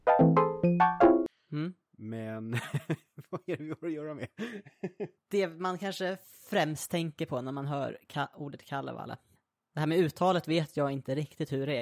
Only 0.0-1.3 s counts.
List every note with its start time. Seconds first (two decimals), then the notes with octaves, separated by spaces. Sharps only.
0.07 B4 D#5 F5 G5 A5
0.19 E3 A3 C4
0.37 G#4 A4 C5 B5 C6 D#6
0.63 F3 D#7
0.80 F#5 A5 C#6 D6 G6 G#6
1.00 C4 E4 F4 G#4 C#5 F5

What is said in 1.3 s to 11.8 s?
Mm. Men vad är det vi har att göra med? Det man kanske främst tänker på när man hör ka- ordet Kalevala. Det här med uttalet vet jag inte riktigt hur det är.